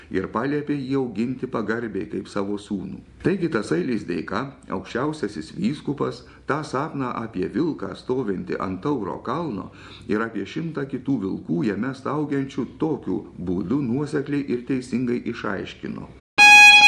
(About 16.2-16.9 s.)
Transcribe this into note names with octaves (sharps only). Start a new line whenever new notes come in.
G#5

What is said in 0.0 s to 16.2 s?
ir paliepė jį auginti pagarbiai kaip savo sūnų. Taigi tasai Lizdeika, aukščiausiasis vyskupas, tą sapną apie vilką stovintį ant tauro kalno ir apie šimtą kitų vilkų jame staugiančių tokiu būdu nuosekliai ir teisingai išaiškino.